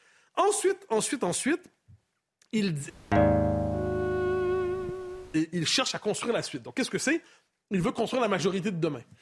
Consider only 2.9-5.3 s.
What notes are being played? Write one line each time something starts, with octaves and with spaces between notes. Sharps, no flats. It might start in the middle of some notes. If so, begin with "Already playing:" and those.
D#2 G#2 D5 F5
F#4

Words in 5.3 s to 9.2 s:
il cherche à construire la suite. Donc, qu'est-ce que c'est? Il veut construire la majorité de demain.